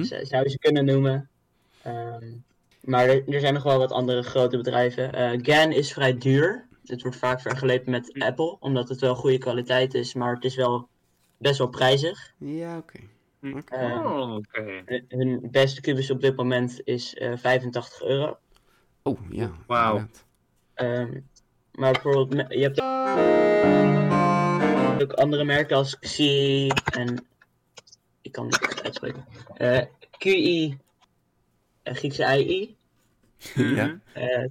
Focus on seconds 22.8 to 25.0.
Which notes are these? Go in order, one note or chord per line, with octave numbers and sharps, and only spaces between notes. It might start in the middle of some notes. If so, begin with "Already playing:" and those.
Already playing: C4
G3
F3 G#3 A#3 D#4
D3 G3 D4 F4
D3 F3 G3 D4 F4
D3 G3 A#3 D#4
C3